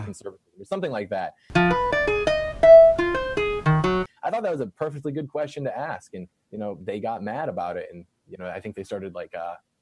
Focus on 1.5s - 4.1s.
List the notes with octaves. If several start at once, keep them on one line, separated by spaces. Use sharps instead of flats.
F3
B4
D5
G#4
D#5
E5
F4
C5
G#4
D#3
F#3